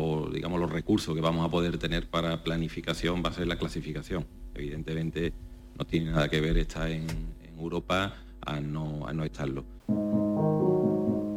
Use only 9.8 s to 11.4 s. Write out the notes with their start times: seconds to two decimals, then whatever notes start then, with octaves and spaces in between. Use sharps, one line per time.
9.89 G#2
10.13 G#2
10.36 D#3
10.60 F#3
10.83 G#2
11.07 G#2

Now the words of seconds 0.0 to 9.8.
digamos, los recursos que vamos a poder tener para planificación va a ser la clasificación. Evidentemente no tiene nada que ver estar en, Europa a no, a no estarlo.